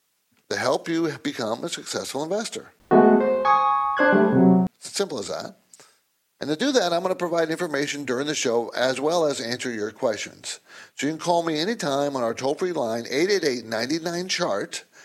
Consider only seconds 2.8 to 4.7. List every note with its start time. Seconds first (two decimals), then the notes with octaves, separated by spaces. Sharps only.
2.91 G#3 A3 B3 F#4
3.20 C5
3.45 G#5 C#6 D#6
3.97 D4 C5 F#6 G#6
4.13 G3 A3
4.33 C3 F#3